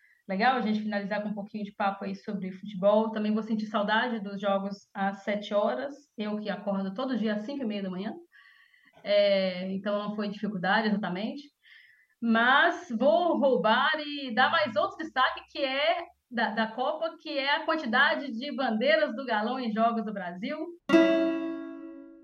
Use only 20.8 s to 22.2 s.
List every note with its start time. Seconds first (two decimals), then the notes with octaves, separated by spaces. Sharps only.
20.89 C#4 E4